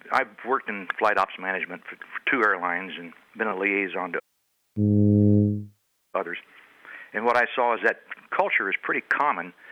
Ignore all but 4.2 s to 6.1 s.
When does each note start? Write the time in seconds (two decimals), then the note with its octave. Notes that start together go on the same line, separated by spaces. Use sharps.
4.78 G#2